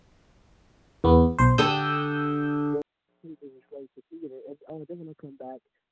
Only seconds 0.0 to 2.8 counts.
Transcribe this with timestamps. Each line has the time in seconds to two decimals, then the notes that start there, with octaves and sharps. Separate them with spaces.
1.04 E2 B3
1.39 B1 C5
1.58 D3 G4 A4 D#6 E6 G6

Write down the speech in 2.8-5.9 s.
pretty busy slate for theater. And uh, then when I come back,